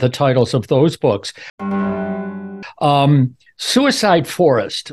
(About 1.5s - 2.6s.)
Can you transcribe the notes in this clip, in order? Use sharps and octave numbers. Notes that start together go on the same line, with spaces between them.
G2
G2
F#2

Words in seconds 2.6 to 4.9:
um, Suicide Forest.